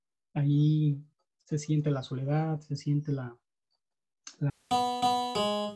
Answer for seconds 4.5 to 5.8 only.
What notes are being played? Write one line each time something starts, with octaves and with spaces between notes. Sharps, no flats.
B3
B3
G#3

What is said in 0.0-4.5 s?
ahí se siente la soledad, se siente la, la